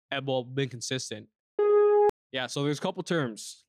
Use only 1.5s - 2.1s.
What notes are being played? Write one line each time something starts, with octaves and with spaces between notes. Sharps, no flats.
G#4